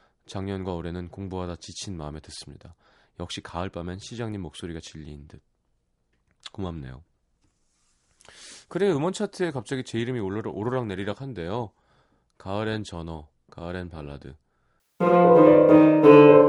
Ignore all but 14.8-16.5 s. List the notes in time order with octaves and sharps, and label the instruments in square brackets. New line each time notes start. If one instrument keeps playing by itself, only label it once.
[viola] F3 [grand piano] B4
[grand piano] B4
[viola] D#3 [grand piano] C5
[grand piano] D5
D5
[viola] D#3 [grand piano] D5
[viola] D3 [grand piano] C5
[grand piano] C5